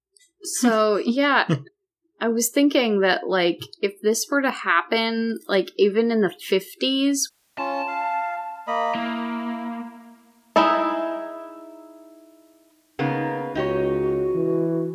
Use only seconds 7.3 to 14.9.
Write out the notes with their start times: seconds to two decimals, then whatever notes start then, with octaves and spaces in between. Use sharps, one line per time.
7.58 C#4 F4 A5
7.88 F5
8.67 A#3 D#5 B5
8.95 A#3 E4
10.56 D#4 E4 G#4 E5
12.99 C#3 A#3 B3 D#4
13.55 C#2 D#4 F#4 G4 C#5
14.35 E3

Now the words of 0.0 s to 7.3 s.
So yeah, I was thinking that like if this were to happen, like even in the fifties,